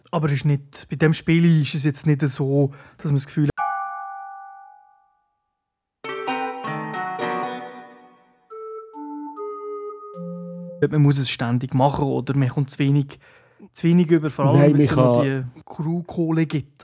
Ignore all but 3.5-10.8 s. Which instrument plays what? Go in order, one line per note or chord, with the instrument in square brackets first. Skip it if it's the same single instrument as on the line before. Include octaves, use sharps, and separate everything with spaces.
[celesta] F5 G5 G#5 D6 F#6
[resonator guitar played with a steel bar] G4 A4
C4 A4 B4 G5 A#5
D#3 A3
F#3 F#4
F3 F#3 B3 D4 F#4 A#4
B3
[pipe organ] A4
D4
G#4
F3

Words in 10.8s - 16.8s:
hat, man muss es ständig machen oder man kommt zu wenig, zu wenig über, vor allem Nein, wenn es noch die Crew-Kohle gibt.